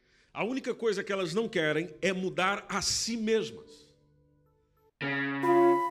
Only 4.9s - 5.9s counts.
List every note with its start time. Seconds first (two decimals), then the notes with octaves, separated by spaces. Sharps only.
5.02 C#3
5.43 F4 B5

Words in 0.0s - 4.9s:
A única coisa que elas não querem é mudar a si mesmas.